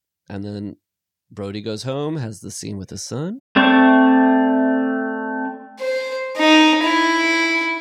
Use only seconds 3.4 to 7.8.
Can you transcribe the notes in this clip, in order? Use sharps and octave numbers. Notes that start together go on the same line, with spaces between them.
A3 C4 D5 C#6
C5
D#4
E4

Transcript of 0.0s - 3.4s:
and then Brody goes home, has the scene with his son.